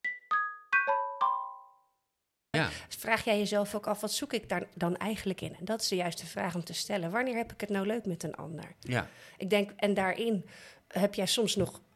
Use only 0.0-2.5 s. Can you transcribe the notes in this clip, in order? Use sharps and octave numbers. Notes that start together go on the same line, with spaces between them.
B6
D#6 G#6
C#6 F#6 G6 B6 D#7
C#5 A5 B5
G5 B5 C6 D6